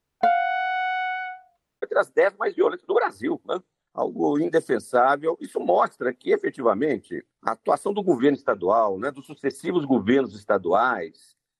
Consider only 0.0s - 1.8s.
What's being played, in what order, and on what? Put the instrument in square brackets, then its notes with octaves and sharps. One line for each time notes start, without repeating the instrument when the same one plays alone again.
[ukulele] F5 [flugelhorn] F#5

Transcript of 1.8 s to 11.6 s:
entre as dez mais violentas do Brasil. Né? Algo indefensável. Isso mostra que, efetivamente, a atuação do governo estadual, né, dos sucessivos governos estaduais,